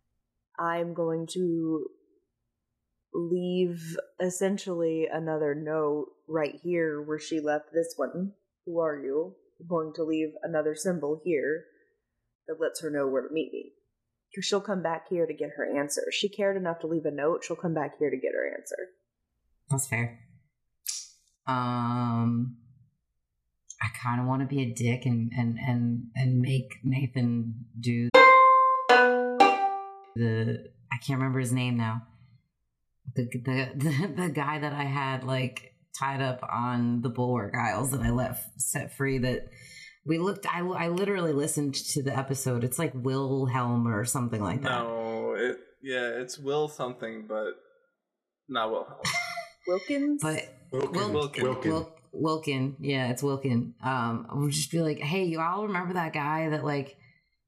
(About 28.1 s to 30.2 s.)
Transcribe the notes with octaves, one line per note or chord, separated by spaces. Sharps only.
C5
B3
G4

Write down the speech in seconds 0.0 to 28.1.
I'm going to leave essentially another note right here where she left this one. Who are you? I'm going to leave another symbol here that lets her know where to meet me. She'll come back here to get her answer. She cared enough to leave a note. She'll come back here to get her answer. That's fair. Um, I kind of want to be a dick and and and and make Nathan do